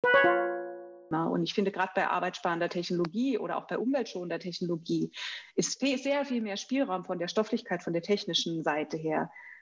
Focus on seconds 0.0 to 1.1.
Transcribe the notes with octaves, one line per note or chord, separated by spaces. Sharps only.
B4
C#5
F4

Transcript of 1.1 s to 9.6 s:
Ne? Und ich finde, gerade bei arbeitssparender Technologie oder auch bei umweltschonender Technologie ist sehr viel mehr Spielraum von der Stofflichkeit, von der technischen Seite her,